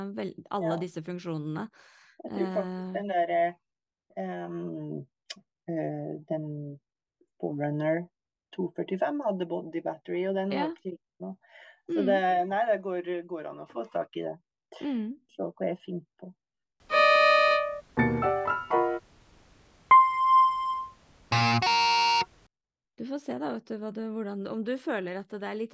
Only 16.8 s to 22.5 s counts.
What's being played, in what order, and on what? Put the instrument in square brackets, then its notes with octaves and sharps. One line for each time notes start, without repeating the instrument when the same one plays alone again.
[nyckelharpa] D5 D#5
[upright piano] D#2 B2 A#3 A6 C#7
G4 D5 F#5 G5 E6
B5 E6 F6
F4 A#4 D#5 F#5 B5 C#6
[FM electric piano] C6
[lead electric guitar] A#2
F#4 A#4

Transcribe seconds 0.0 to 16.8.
vel, alle ja. disse funksjonene. Jeg tror faktisk den der um, uh, den Forerunner 245 hadde body battery, og den ja. var ikke nå. Så mm. det, nei, det går, går, an å få tak i det. Mm. Se hva jeg finner på.